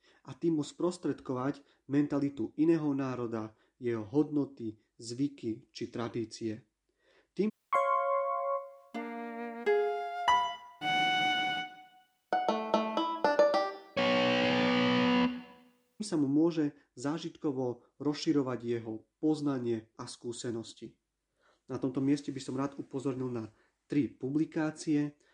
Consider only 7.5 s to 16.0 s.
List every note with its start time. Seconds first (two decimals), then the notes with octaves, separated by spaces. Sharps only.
7.73 C#5 F5 C6 C#6
8.94 A#3 D4 F5
9.66 G#4 F5
10.28 B5
10.83 F#5
12.33 F#5
12.48 A3
12.74 A3
12.97 E4
13.24 D4
13.39 D5
13.54 G4
13.97 B3 C#5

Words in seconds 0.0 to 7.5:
a tým mu sprostredkovať mentalitu iného národa, jeho hodnoty, zvyky či tradície. Tým